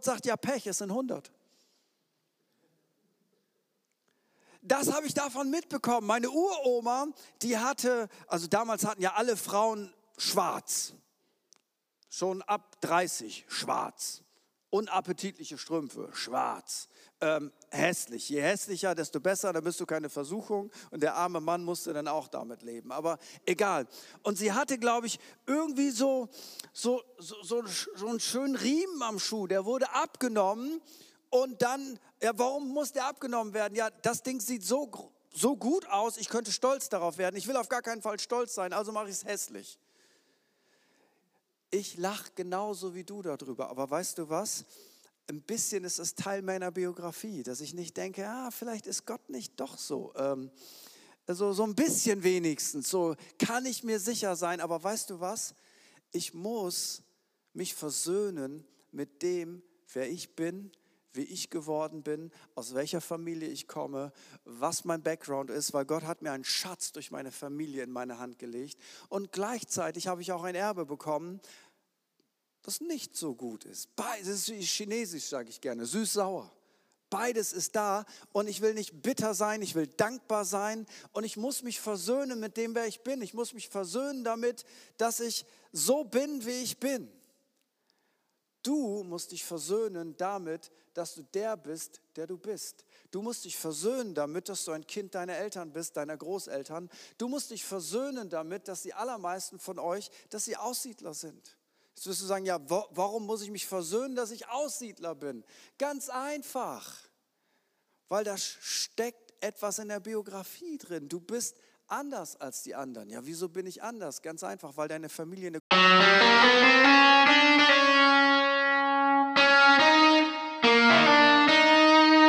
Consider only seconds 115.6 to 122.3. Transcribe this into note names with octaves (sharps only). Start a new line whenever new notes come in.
F#3
G3
A#3
B3
C4
C#4
D4
D4
C#4
C#4
D#4
A#3
E4
D#4
D4
D#4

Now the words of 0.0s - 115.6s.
sagt ja, Pech, es sind 100. Das habe ich davon mitbekommen. Meine Uroma, die hatte, also damals hatten ja alle Frauen schwarz. Schon ab 30 schwarz. Unappetitliche Strümpfe, schwarz. Ähm, hässlich. Je hässlicher, desto besser, dann bist du keine Versuchung. Und der arme Mann musste dann auch damit leben. Aber egal. Und sie hatte, glaube ich, irgendwie so, so, so, so, so einen schönen Riemen am Schuh. Der wurde abgenommen. Und dann, ja, warum muss der abgenommen werden? Ja, das Ding sieht so, so gut aus, ich könnte stolz darauf werden. Ich will auf gar keinen Fall stolz sein, also mache ich es hässlich. Ich lache genauso wie du darüber. Aber weißt du was? Ein bisschen ist es Teil meiner Biografie, dass ich nicht denke, ah, vielleicht ist Gott nicht doch so. Ähm, also so ein bisschen wenigstens, so kann ich mir sicher sein. Aber weißt du was? Ich muss mich versöhnen mit dem, wer ich bin, wie ich geworden bin, aus welcher Familie ich komme, was mein Background ist, weil Gott hat mir einen Schatz durch meine Familie in meine Hand gelegt. Und gleichzeitig habe ich auch ein Erbe bekommen, das nicht so gut ist. Beides ist chinesisch, sage ich gerne, süß-sauer. Beides ist da und ich will nicht bitter sein, ich will dankbar sein und ich muss mich versöhnen mit dem, wer ich bin. Ich muss mich versöhnen damit, dass ich so bin, wie ich bin. Du musst dich versöhnen damit, dass du der bist, der du bist. Du musst dich versöhnen damit, dass du ein Kind deiner Eltern bist, deiner Großeltern. Du musst dich versöhnen damit, dass die allermeisten von euch, dass sie Aussiedler sind. Jetzt wirst du sagen, ja, warum muss ich mich versöhnen, dass ich Aussiedler bin? Ganz einfach, weil da steckt etwas in der Biografie drin. Du bist anders als die anderen. Ja, wieso bin ich anders? Ganz einfach, weil deine Familie eine